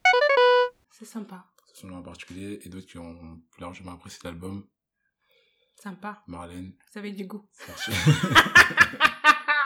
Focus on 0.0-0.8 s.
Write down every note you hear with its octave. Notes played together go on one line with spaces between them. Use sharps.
F#5
B4
D5
C#5
B4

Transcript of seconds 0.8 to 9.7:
C'est sympa. Son en particulier. Et d'autres qui ont plus largement apprécié l'album. Sympa. Marlène. Vous avez du goût. Sorti.